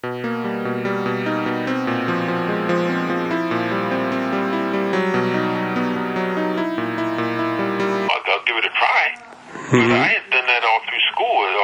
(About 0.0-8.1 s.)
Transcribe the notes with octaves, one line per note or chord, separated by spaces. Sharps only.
B2
A#3
G3
B2
G3
B2
D#4
B2
C4
A#2
F3
F3
G#3
F3
C4
F3
E4
A#2
G3
C4
C4
G3
E4
G3
F#3
B2
D#4
F#3
B3
B3
F#3
D#4
E4
A#2
E4
A#2
E4
G3
G3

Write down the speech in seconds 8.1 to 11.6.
I'll, I'll give it a try. But mm-hmm. I had done that all through school.